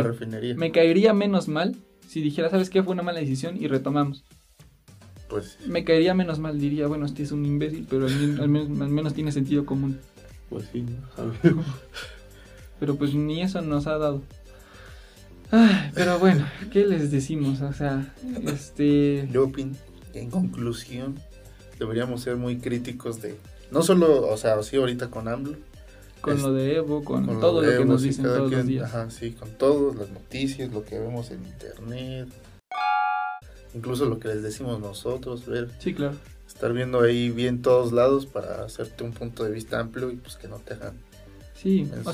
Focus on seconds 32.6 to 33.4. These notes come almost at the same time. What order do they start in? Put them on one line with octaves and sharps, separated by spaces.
F#5 D6 G#5 F6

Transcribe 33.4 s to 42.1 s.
incluso lo que les decimos nosotros, ver, Sí, claro. estar viendo ahí bien todos lados para hacerte un punto de vista amplio y pues que no te hagan Sí, o Eso.